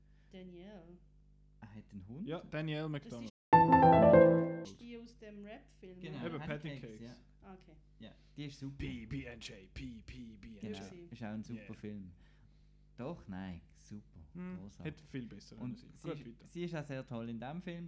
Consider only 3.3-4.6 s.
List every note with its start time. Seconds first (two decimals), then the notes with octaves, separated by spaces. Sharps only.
3.53 E3 A5
3.68 C4 A5
3.82 E3 G5
3.92 E5
3.98 A3 D5
4.13 E3 C5